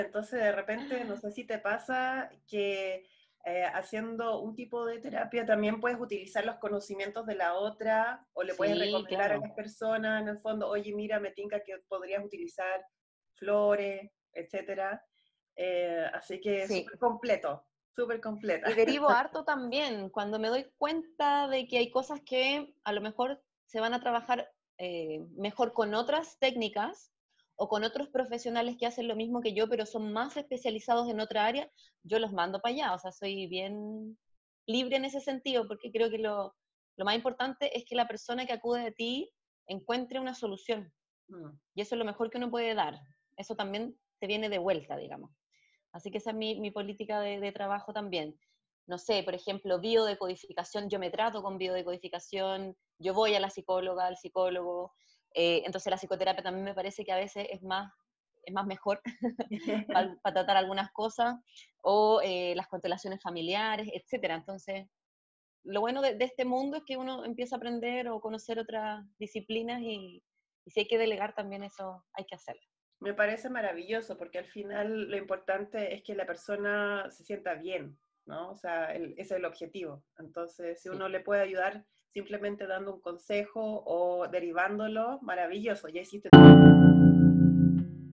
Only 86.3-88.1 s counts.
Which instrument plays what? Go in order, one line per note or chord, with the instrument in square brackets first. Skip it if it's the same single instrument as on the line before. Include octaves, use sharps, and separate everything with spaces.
[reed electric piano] F#2 D3 F3 C4 F#6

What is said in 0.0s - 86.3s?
Entonces de repente, no sé si te pasa que eh, haciendo un tipo de terapia también puedes utilizar los conocimientos de la otra o le puedes recomendar a las personas en el fondo, oye, mira, me tinca que podrías utilizar flores, etcétera. Eh, así que súper completo, súper completa. Y derivo harto también, cuando me doy cuenta de que hay cosas que a lo mejor se van a trabajar eh, mejor con otras técnicas o con otros profesionales que hacen lo mismo que yo, pero son más especializados en otra área, yo los mando para allá. O sea, soy bien libre en ese sentido, porque creo que lo, lo más importante es que la persona que acude a ti encuentre una solución. Mm. Y eso es lo mejor que uno puede dar. Eso también te viene de vuelta, digamos. Así que esa es mi, política de, trabajo también. No sé, por ejemplo, biodecodificación, yo me trato con biodecodificación, yo voy a la psicóloga, al psicólogo, eh, entonces la psicoterapia también me parece que a veces es más, es más mejor para, tratar algunas cosas, o eh, las constelaciones familiares, etc. Entonces, lo bueno de, este mundo es que uno empieza a aprender o conocer otras disciplinas y, y si hay que delegar también eso hay que hacerlo. Me parece maravilloso porque al final lo importante es que la persona se sienta bien, ¿no? O sea, ese es el objetivo. Entonces, si uno le puede ayudar simplemente dando un consejo o derivándolo, maravilloso, ya hiciste